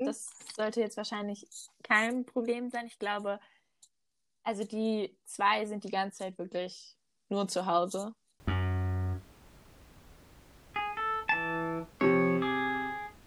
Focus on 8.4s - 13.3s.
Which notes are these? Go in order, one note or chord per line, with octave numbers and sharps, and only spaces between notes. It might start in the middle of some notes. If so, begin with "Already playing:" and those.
F#2
G#4
A4
E3 A5
C3 F3 C#5
G#4 D6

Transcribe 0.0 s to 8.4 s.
das sollte jetzt wahrscheinlich kein Problem sein. Ich glaube, also die zwei sind die ganze Zeit wirklich nur zu Hause.